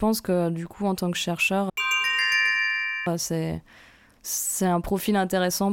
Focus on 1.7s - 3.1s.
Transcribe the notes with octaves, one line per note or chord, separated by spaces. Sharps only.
C6 D#6 G6 D7 F7
D7 F7
A#6 D7
A6 C7
A#6 D7
A6